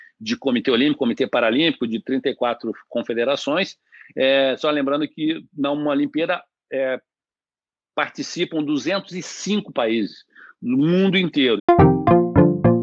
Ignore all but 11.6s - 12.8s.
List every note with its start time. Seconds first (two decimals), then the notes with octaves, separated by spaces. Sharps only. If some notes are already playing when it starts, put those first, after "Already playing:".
11.69 F4
11.79 F2 C3 D#3 G4
12.07 A#2 F3 F4
12.36 G2 D3 F3
12.64 A#2 F3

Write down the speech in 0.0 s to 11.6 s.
de Comitê Olímpico, Comitê Paralímpico, de 34 confederações. É, só lembrando que numa Olimpíada é, participam 205 países no mundo inteiro.